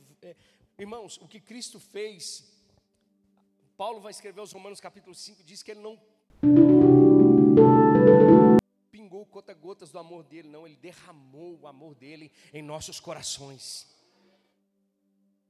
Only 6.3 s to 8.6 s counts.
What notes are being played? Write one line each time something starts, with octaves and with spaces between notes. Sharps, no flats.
C3 D4
E4
C3
F#4
C3 G4
G3
A3
D3
C3 A4
C3
G3 B4
A4
D3
A4
E4
A3 F#4